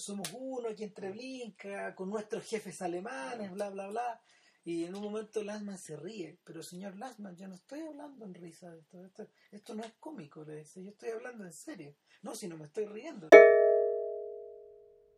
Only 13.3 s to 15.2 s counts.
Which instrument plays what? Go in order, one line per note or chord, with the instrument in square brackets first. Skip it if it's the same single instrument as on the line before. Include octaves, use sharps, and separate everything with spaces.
[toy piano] G#4 A#4 D#5 E5